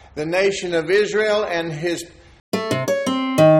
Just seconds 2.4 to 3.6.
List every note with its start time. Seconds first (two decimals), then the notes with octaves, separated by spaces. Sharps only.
2.53 A3
2.71 C3
2.88 C#5
3.06 C4
3.38 D#3